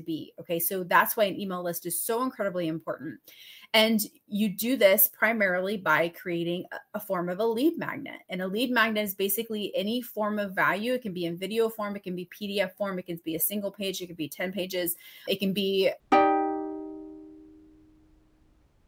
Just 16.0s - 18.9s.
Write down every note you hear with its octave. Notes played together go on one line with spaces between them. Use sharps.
D#4 G4 D5 G5